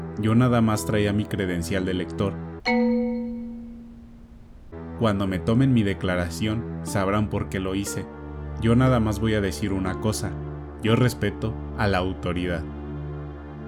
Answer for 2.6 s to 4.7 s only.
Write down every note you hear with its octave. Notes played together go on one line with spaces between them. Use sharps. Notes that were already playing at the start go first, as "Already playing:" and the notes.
A#3 B4 F#5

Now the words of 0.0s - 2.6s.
Yo nada más traía mi credencial de lector.